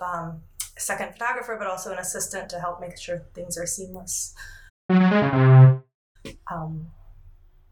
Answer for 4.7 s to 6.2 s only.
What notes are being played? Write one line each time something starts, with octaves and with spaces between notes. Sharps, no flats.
F#3
F#3
G#3
C#3
C3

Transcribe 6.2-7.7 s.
Um,